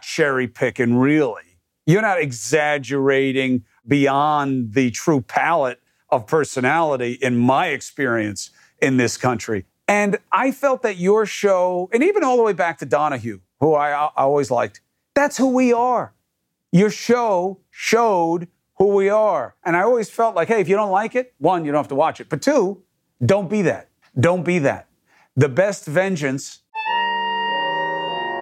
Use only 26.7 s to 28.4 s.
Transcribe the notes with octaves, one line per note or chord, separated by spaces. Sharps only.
A5
D2 D3 G3 A#5
D#2 C#3 E3 G3
C#2 C#3 F#3 A#3